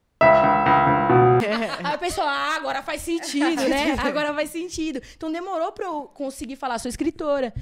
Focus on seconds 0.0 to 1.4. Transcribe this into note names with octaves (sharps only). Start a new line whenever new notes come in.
C#2 E5
C#2
C#2
C#2
B2